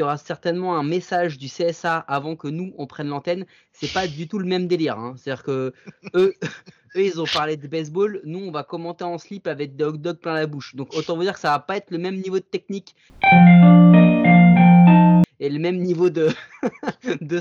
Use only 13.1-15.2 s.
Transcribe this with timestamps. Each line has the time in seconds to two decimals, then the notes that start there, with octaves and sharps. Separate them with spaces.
13.24 G5
13.32 F3
13.47 F5
13.63 D4
13.93 A#3 D#5
14.24 F3 F5
14.56 F3 G5
14.87 D#4 A5